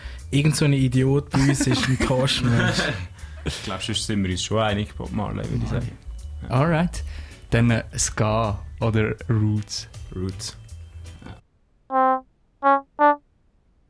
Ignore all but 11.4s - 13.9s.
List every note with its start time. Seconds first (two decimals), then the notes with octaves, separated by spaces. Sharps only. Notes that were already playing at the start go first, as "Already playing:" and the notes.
11.92 C4
12.64 C#4
13.00 D4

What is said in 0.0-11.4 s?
Irgend so ein Idiot bei uns ist ein Toschmensch. Ich glaube, sonst sind wir uns schon einig, Bob Marley, würde ich sagen. Alright. Dann äh, Ska oder Roots. Roots.